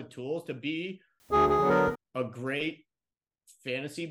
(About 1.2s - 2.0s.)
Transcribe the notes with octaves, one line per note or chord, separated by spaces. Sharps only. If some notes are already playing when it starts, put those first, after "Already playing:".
D2 G#4
G#4
D3 F#3 B3
A#4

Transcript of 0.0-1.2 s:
tools to be